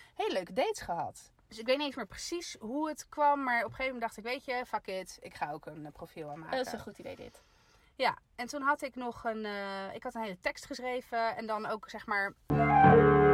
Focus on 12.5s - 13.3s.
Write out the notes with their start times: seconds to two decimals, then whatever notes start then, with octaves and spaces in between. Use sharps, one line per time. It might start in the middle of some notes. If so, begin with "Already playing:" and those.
Already playing: D2
12.58 F5
12.70 G#5
12.74 G5
12.84 D2
12.90 A#4
12.97 G#4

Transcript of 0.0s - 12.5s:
hele leuke dates gehad. Dus ik weet niet eens meer precies hoe het kwam. Maar op een gegeven moment dacht ik, weet je, fuck it. Ik ga ook een eh, profiel aanmaken. Dat is een goed idee dit. Ja, en toen had ik nog een. ik had een hele tekst geschreven. En dan ook zeg maar.